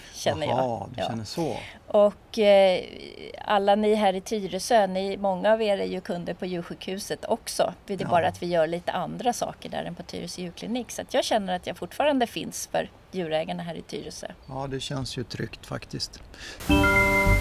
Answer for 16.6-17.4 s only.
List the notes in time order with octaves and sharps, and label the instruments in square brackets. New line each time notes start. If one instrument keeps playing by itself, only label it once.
[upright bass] D1 A#1 [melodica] G3 [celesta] D4 E7 G7
[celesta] F6 [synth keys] C7
[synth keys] C7
[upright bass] G1 E2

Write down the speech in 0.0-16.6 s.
känner Jaha, jag. Ja, du känner så. Och eh, alla ni här i Tyresö, ni, många av er är ju kunder på djursjukhuset också. Det är ja. bara att vi gör lite andra saker där än på Tyresö djurklinik. Så att jag känner att jag fortfarande finns för djurägarna här i Tyresö. Ja, det känns ju tryggt faktiskt.